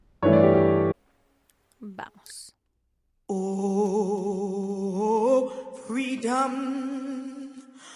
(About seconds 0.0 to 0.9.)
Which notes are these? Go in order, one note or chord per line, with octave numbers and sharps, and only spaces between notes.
G2 E3 A3 C#5
D5
G4
G4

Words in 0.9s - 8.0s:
Vamos. Oh, freedom.